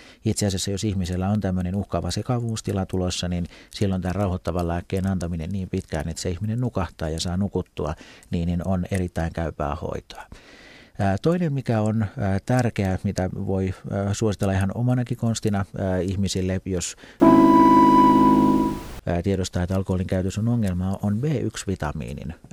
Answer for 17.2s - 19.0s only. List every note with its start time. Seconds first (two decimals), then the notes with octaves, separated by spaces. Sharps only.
17.21 G#1 C#4 E4 B5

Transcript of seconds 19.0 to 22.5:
tiedostaa, että alkoholin käytös on ongelma, on B1-vitamiinin